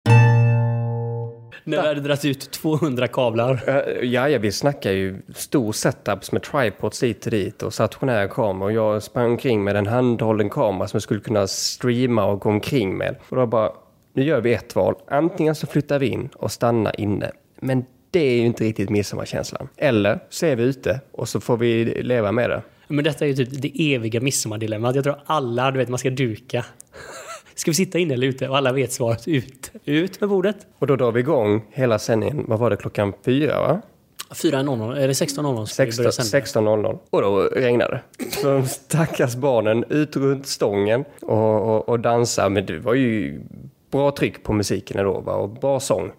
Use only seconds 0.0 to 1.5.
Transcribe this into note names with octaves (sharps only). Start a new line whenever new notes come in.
A#2 A5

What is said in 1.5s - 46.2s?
När vi hade dragit ut 200 kablar. Ja, ja, vi snackar ju stor setups med tripods hit och dit och stationära kameror. Jag sprang omkring med en handhållen kamera som jag skulle kunna streama och gå omkring med. Och då bara, nu gör vi ett val. Antingen så flyttar vi in och stannar inne. Men det är ju inte riktigt midsommarkänslan. Eller så är vi ute och så får vi leva med det. Men detta är ju typ det eviga midsommardilemmat. Jag tror alla, du vet, man ska duka. Ska vi sitta inne eller ute? Och alla vet svaret ut. Ut med bordet. Och då drar vi igång hela sändningen. Vad var det? Klockan fyra va? 4.00, eller 16.00 16.00. Och då regnar det. Så de stackars barnen ut runt stången och, och, och dansar. Men det var ju bra tryck på musiken då va? och bra sång.